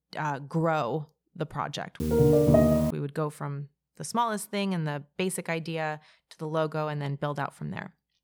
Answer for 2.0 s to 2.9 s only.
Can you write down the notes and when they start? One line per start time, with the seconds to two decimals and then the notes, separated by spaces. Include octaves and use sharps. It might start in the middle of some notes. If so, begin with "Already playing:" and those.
Already playing: D#2
2.11 A#4
2.18 D3
2.33 D5
2.47 D#2
2.54 D#5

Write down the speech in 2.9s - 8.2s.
We would go from the smallest thing and the basic idea to the logo and then build out from there.